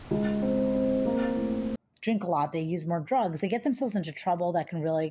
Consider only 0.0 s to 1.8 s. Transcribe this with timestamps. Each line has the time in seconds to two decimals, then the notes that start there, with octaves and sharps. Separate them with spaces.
0.11 C#2
0.42 C4
0.74 C4
1.05 A#3
1.37 A2